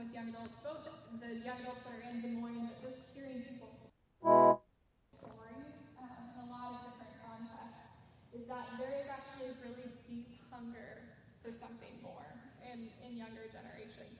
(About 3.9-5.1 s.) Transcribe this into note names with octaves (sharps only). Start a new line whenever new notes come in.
B2 G#3 E4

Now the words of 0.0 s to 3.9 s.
with young adults, both the young adults that are in Des Moines, but just hearing people's